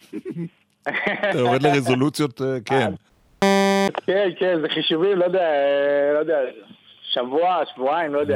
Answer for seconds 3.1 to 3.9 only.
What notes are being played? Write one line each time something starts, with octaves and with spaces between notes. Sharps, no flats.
G3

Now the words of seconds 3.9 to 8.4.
כן, כן, זה חישובים, לא יודע, לא יודע, שבוע, שבועיים, לא יודע.